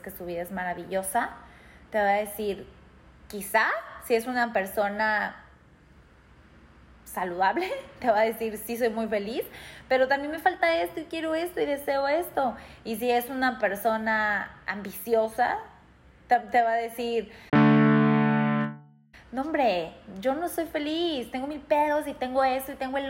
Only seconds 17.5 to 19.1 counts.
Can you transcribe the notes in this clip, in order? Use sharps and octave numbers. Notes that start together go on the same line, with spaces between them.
D3 A3